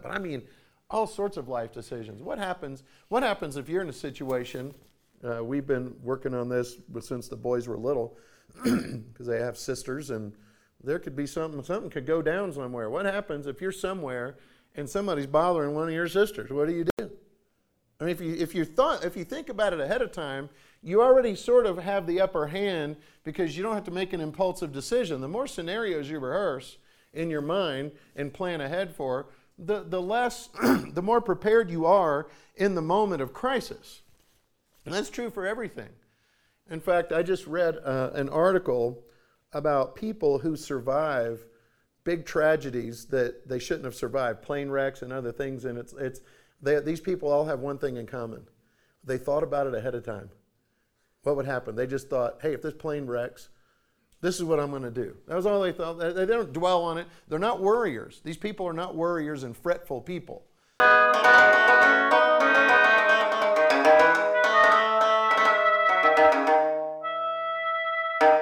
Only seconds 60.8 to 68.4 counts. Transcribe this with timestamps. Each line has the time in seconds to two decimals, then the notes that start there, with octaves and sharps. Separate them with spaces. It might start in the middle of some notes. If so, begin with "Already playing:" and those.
Already playing: G#3 B3 G#4
61.14 A3
61.24 G#3 B3 F#4
61.34 F#3
61.38 G#3
61.53 A3
61.68 G#3 B3
61.82 A3 C#4
62.11 B3 D#4
62.40 A3 C#4 D#4
62.55 A3 C#4
62.69 G#3 B3
62.84 A3
62.98 G#3
63.09 A3
63.21 G#3
63.32 A3
63.42 G#3
63.56 D#3 D#4
63.70 C#3
63.85 D#3 E4
63.99 E3
64.15 G#3
64.34 B4
64.44 A3
64.53 D#5
64.64 G#3
64.72 A3 E5
65.01 A3
65.31 G#3
65.37 A3
65.45 G#3
65.89 F#3
66.03 D#3
66.17 D#3
66.32 C#3
66.47 D#3
67.04 E5
68.21 D#3